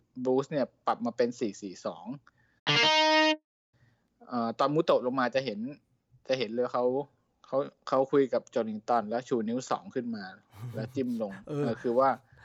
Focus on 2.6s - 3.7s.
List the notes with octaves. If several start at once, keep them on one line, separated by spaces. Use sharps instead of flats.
D3
A#3
D#4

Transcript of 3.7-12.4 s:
เอ่อตอนมุโตะลงมาจะเห็นจะเห็นเลยเขาเขาเขาคุยกับจอริงตันแล้วชูนิ้วสองขึ้นมาแล้วจิ้มลงเออคือว่า